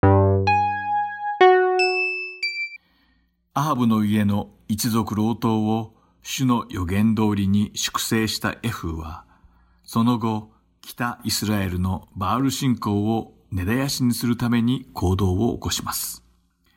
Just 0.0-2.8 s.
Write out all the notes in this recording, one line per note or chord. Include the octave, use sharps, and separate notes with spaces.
G2
G#5
F#4
E7
D7